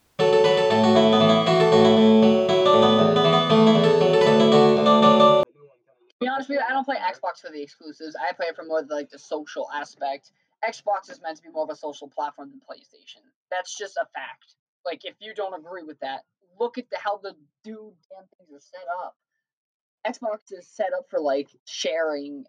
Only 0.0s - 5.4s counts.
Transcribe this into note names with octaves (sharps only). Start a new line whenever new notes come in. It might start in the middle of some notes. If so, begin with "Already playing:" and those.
F#3 A4
A4
F#3 B4
A4
A2 A4
F#4
A2 E4
B3
E3
E4
E3 F#4
A4
A2 F#4
E4
A2
F#3
F#3 E4
D4
A2
B3
E2
B3
E3
B3
E3 A3
E4
E2
A4
F#3
A4
B4
D2 A4
E4
D3 F#4
D2
D4
F#3 D4
D4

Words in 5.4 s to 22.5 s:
the new one coming. To be honest with you, I don't play Xbox for the exclusives. I play it for more the, like the social aspect. Xbox is meant to be more of a social platform than PlayStation. That's just a fact. Like if you don't agree with that, look at the how the dude damn things are set up. Xbox is set up for like sharing